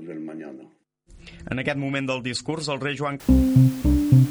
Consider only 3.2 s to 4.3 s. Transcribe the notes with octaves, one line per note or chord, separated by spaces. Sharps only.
C2 C4
C3
C2 D4
C3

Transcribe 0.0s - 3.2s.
del mañana. En aquest moment del discurs, el rei Joan